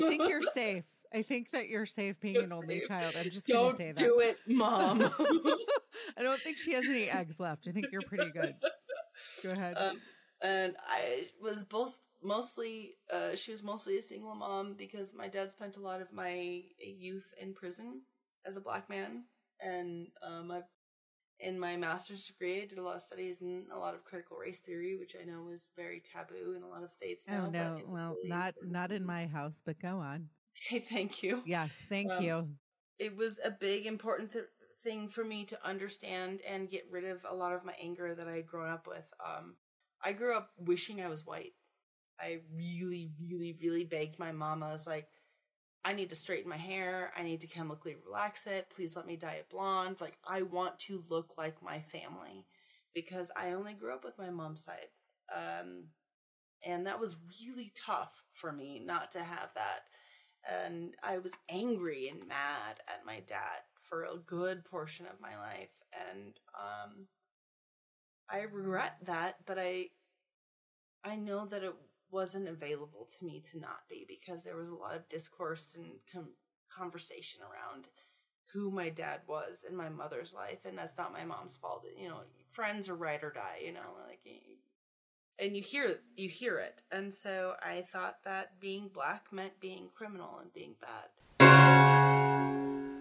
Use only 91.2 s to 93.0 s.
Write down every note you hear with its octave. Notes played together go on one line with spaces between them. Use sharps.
C#3 F#4 C5